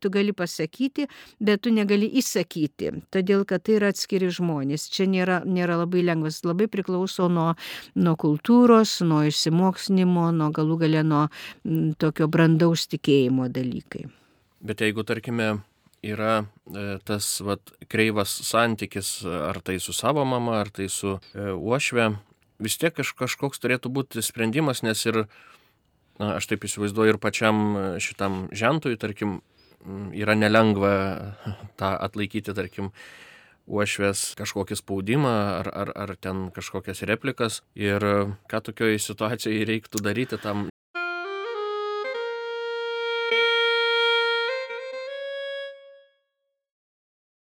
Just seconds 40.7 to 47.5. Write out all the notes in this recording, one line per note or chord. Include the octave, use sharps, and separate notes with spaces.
F4
G4
A#4
G#4
C5
A#4
A#4
C5
A#4
C5
C5
C#5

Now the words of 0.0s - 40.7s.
tu gali pasakyti, bet tu negali įsakyti, todėl kad tai yra atskiri žmonės. Čia nėra, nėra labai lengvas, labai priklauso nuo, nuo kultūros, nuo išsimoksnimo, nuo galų galę nuo m, tokio brandaus tikėjimo dalykai. Bet jeigu, tarkime, yra e, tas vat, kreivas santykis, ar tai su savo mama, ar tai su e, uošve, vis tiek kaž, kažkoks turėtų būti sprendimas, nes ir, na, aš taip įsivaizduoju, ir pačiam šitam žentui, tarkim, yra nelengva tą atlaikyti, tarkim, uošvės kažkokį spaudimą ar, ar, ar ten kažkokias replikas. Ir ką tokioje situacijoje reiktų daryti tam